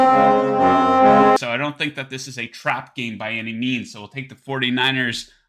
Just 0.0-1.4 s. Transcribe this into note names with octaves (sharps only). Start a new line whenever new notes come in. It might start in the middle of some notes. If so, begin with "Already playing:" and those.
Already playing: C4
C#3 G#3
F#2 C4
C#3 G#3 C4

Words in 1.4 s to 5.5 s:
So I don't think that this is a trap game by any means. So we'll take the 49ers.